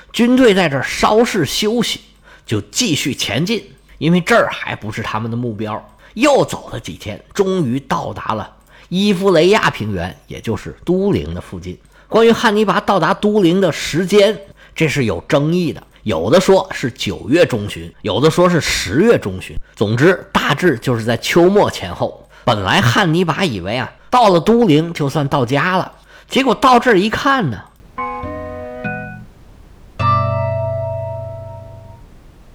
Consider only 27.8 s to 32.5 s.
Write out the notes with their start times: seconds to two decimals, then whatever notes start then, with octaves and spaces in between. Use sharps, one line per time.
27.98 B3 G#5 C6 C#7
28.23 F2 C#4 D4 D#5
28.84 A#2 E3 G#3 F#5 F#6 D#7
29.99 G2 B2 D5 E5 A#5